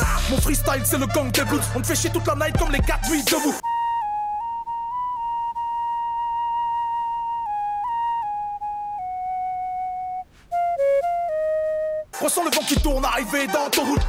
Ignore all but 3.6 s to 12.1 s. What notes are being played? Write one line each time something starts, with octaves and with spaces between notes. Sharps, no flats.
A#5
G#5
A#5
A#5
B5
A#5
A#5
G#5
B5
A#5
G#5
G#5
F#5
F5
C#5
F5
D#5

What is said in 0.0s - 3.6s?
Mon freestyle c'est le gang des blues. On te fait chier toute la night comme les 4 nuits debout.